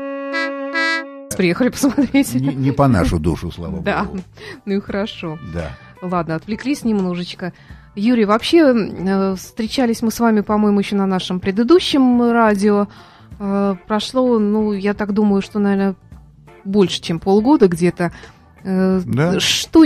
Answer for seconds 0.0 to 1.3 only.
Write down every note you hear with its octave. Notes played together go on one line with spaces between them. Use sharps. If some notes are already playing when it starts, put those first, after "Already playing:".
Already playing: C#4
E4
E4